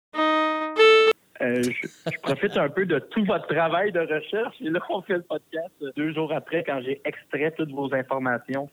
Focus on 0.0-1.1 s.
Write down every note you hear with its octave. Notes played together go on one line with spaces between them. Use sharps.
D#4
A4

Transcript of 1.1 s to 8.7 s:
euh, je, je profite un peu de tout votre travail de recherche. Et là, on fait le podcast euh, deux jours après quand j'ai extrait toutes vos informations.